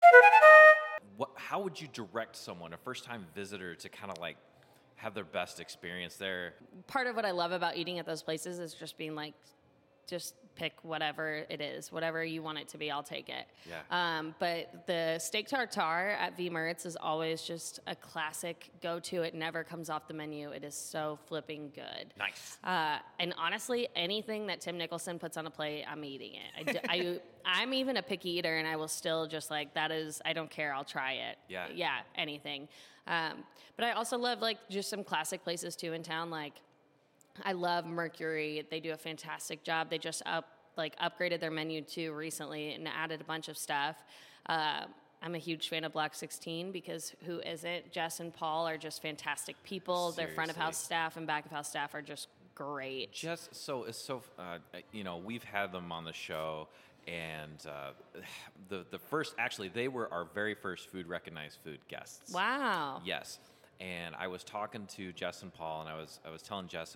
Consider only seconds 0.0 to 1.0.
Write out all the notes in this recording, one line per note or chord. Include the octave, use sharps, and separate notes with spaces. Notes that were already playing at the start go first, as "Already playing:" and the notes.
F5
B4
G#5
A5
D#5